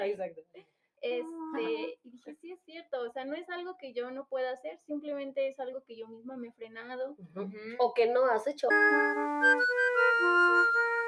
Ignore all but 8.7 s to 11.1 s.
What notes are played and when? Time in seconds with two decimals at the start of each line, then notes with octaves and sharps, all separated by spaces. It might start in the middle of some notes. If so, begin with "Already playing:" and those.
Already playing: D#4 G#4 G#6
8.89 D4
9.15 D4
9.41 B4 G6
9.60 F#6
9.68 B4
9.77 G6
9.94 A#4 F6
10.21 F4
10.48 A#4
10.73 A#4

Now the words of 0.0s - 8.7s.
Ah, Exacto. Este, y dije, sí es cierto, o sea, no es algo que yo no pueda hacer, simplemente es algo que yo misma me he frenado Ujú. O que no has hecho.